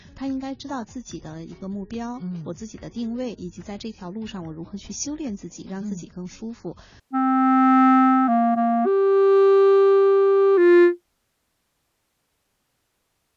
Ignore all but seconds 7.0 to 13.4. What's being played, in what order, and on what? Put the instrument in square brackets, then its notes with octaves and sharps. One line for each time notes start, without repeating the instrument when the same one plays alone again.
[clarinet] C4
A#3
A#3
G4
F4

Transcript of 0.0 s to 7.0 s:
她应该知道自己的一个目标，我自己的定位，以及在这条路上我如何去修炼自己，让自己更舒服。